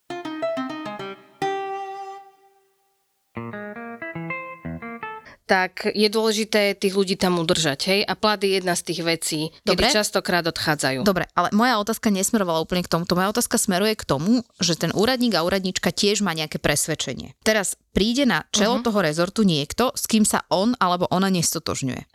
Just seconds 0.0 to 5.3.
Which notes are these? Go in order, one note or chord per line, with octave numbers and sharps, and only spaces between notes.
F4
D#4
E5
C4
D#4
G#3
G3
G4
A#2
G#3
A#3
E4
E3
C5
E2
A#3
A4